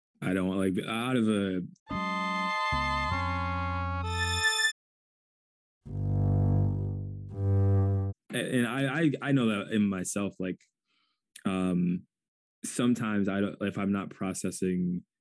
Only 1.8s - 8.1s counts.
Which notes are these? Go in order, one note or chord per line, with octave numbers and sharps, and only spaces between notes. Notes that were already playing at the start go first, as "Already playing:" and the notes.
F#3 G#3 C#4 D#5 A5 C6
C#2 B3
F2 A#3 C4 C#4
A4 D#6 A6
G1
G2